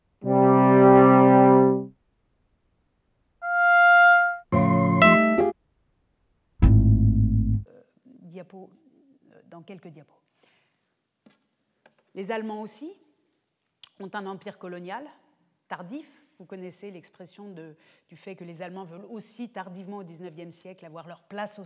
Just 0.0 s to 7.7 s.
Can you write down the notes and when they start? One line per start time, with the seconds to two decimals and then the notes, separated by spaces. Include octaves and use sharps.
0.24 C3 G3
3.44 F5
4.52 A2 C#3 F3 C6
5.02 G3 A3 D#4 E5
5.38 F4 G4 G#4
6.62 G#1 A2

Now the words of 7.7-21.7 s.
diapos, dans quelques diapos. Les Allemands aussi ont un empire colonial tardif. Vous connaissez l'expression du fait que les Allemands veulent aussi tardivement au XIXe siècle avoir leur place au